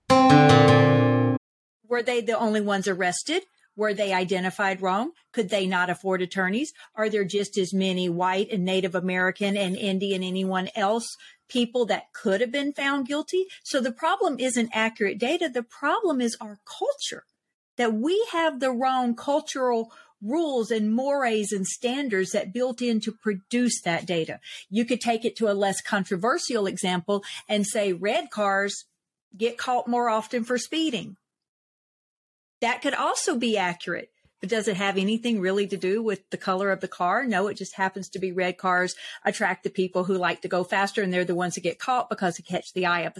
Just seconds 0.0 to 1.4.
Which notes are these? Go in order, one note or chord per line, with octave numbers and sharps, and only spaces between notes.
C4
D3
A#2
A#2